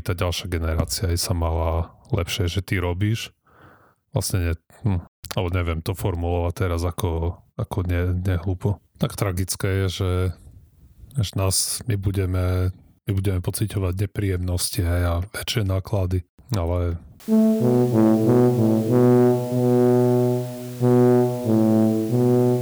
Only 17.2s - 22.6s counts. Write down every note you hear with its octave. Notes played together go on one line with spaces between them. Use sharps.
A3
B2
A2
B2
A2
B2
B2
B2
A2
B2